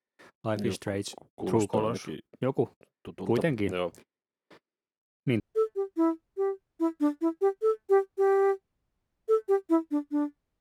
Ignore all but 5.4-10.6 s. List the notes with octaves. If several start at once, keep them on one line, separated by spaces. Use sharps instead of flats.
A4
G4
E4
G4
E4
D4
E4
G4
A4
G4
G4
A4
G4
E4
D4
D4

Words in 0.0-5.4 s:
Life Joo. is Strange, Kuulostaa Colors. joku. tutulta. Kuitenkin. Joo. Niin